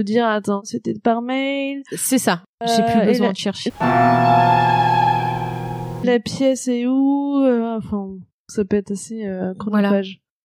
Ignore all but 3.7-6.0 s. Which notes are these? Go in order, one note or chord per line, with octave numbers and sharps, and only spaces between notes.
B2 E3 F3 A#3 C4 G#5 A5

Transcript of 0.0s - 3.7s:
dire attends c'était par mail, c'est ça. J'ai plus besoin la- de chercher.